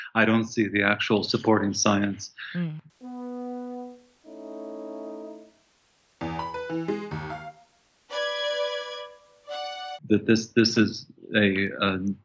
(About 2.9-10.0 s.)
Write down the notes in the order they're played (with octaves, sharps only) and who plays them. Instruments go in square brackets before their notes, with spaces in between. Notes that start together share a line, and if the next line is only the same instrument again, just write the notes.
[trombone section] B3
A3 C#4 D#4 E4
[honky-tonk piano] E2
B5
B4
E3
G#3
D#2
F5
[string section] B4 D5 G#6
D5 F#5